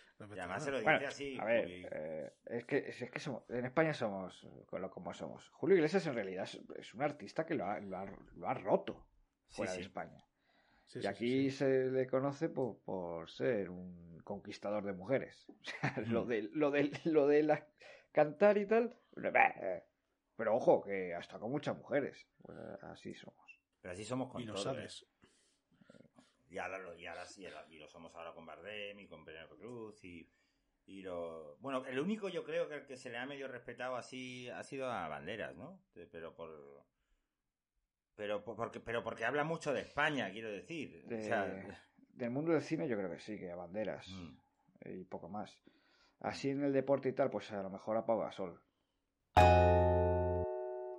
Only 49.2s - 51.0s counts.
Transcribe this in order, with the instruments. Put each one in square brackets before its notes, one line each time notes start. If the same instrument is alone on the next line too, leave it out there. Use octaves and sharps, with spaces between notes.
[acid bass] F2 [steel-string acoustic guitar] F#4 A4 D#5 [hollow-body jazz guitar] F#5 G#5